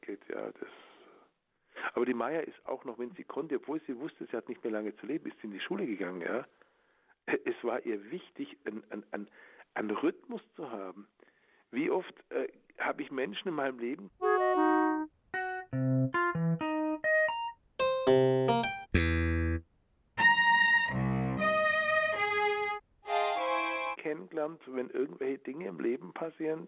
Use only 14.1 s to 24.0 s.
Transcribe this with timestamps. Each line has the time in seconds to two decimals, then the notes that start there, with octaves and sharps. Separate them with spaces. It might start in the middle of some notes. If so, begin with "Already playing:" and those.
14.22 F#4 G#4
14.39 D#5
14.56 D#4
15.34 F#4
15.73 C3
16.14 F4
16.35 E3
16.61 D#4
17.04 D#5
17.28 A#5
17.80 C5
18.07 C3
18.48 A#3
18.64 G5
18.94 E2
20.18 A#5
20.93 C2
21.41 D#5
22.17 G#4
23.07 G#4 D#5 F5 G5 A5 C6
23.37 E4 C5 G#5 C#6 D7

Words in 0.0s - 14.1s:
geht, ja, das, Aber die Maya ist auch noch, wenn sie konnte, obwohl sie wusste, sie hat nicht mehr lange zu leben, ist sie in die Schule gegangen, ja. Es war ihr wichtig, einen, einen, einen Rhythmus zu haben. Wie oft äh, habe ich Menschen in meinem Leben